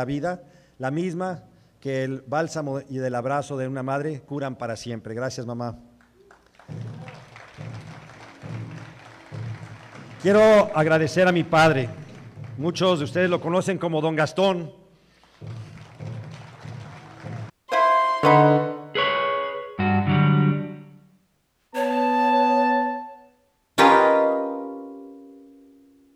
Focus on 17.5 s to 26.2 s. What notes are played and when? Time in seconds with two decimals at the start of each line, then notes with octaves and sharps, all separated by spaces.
17.72 E4 F4 C5 C6
18.23 D3 D#4 B4 C#5 F#5
18.95 G#4 B4 C#5
19.79 G2 F#4
20.07 D3 F#3 G3
21.75 B3 C#5 A5
23.78 C#4 F4 G4 A#4 B4 D#5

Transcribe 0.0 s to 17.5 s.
vida, la misma que el bálsamo y del abrazo de una madre curan para siempre. Gracias, mamá. Quiero agradecer a mi padre. Muchos de ustedes lo conocen como don Gastón.